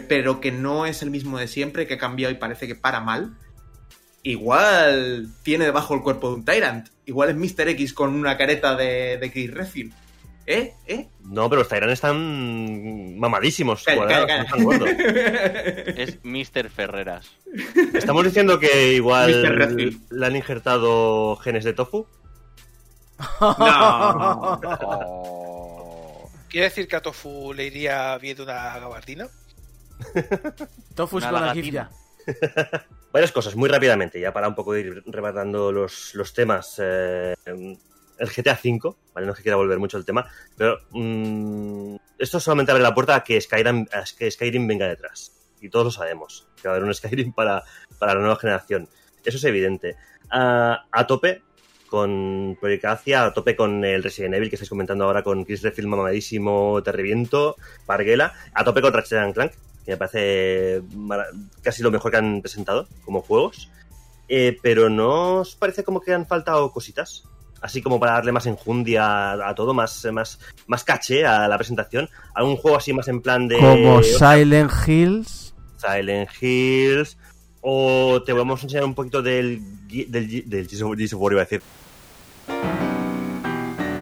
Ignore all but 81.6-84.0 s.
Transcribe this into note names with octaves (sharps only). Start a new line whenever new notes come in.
C#4 F4 A#4 D5
C2 F#2 D#3 F3
F#2 C3 B3 C#4 D#4
B2 E3 G4 G6
E1 F#3 D4 A#6